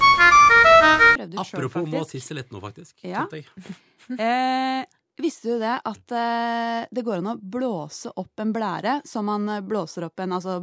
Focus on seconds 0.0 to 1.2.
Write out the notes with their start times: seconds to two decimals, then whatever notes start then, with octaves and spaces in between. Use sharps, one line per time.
0.02 C#6
0.19 F4
0.31 D6
0.50 A#4
0.65 E5
0.82 D#4
0.99 A#4